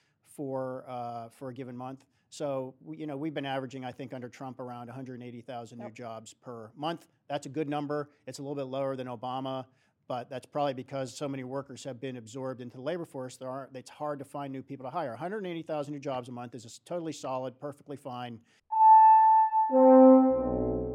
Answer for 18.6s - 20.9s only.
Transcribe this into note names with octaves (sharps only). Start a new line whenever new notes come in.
A5
C4
B1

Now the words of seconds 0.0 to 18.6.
for uh, for a given month. So you know we've been averaging, I think, under Trump around 180,000 new jobs per month. That's a good number. It's a little bit lower than Obama, but that's probably because so many workers have been absorbed into the labor force. There aren't. It's hard to find new people to hire. 180,000 new jobs a month is just totally solid, perfectly fine.